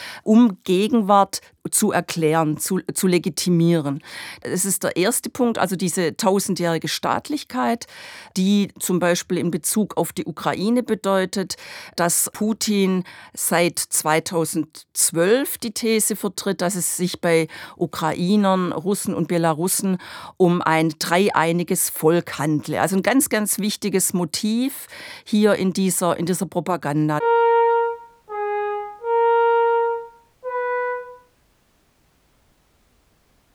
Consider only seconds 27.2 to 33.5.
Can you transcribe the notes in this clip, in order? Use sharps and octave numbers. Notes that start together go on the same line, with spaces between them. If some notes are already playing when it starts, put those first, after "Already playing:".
Already playing: A#4
G#4
A#4
B4